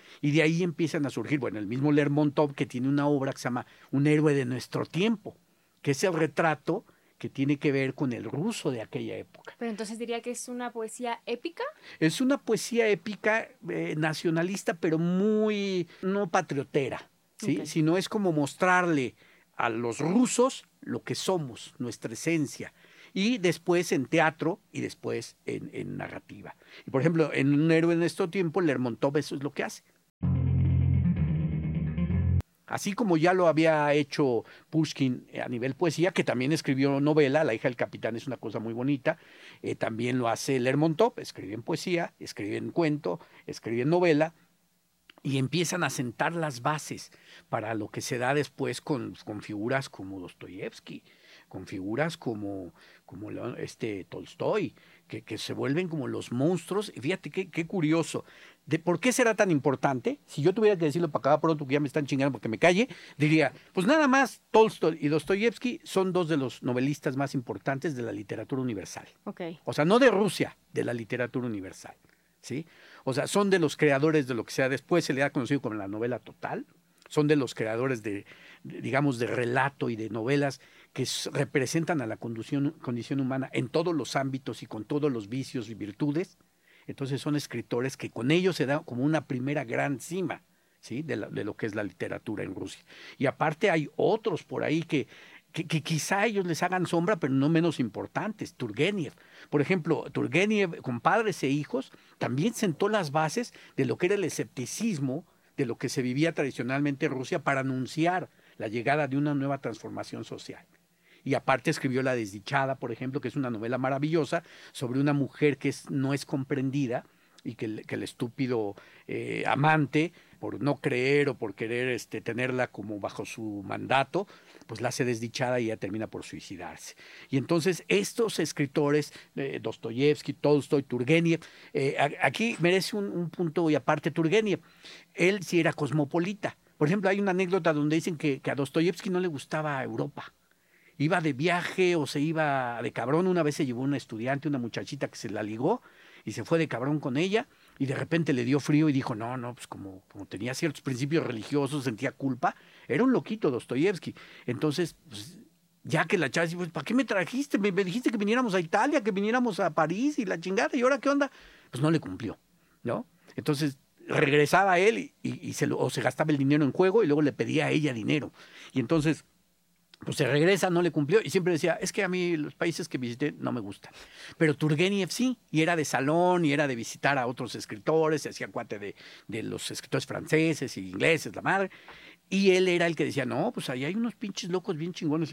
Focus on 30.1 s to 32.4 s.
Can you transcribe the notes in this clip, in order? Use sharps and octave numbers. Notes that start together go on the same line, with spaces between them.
F2 C3 C4
C4
A#3
A3
D4
C4
A#3
G3
F3
D#2 D3 F3
F3
D#3
F3
G3
G3
F3
D#3
F3
F2 C3 G3